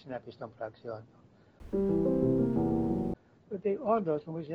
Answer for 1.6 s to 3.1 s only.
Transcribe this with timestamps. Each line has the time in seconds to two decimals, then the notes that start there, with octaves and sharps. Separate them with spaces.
1.73 G3
1.89 E3
2.05 C4
2.22 C3
2.39 A#3
2.55 E2
2.72 A#3
2.89 F#3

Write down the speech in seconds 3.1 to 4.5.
Ότι όντως νομίζω